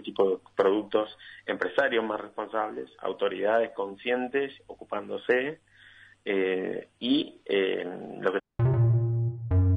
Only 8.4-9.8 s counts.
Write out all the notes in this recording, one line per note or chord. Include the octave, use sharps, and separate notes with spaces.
A#2
C3
A#2
F#2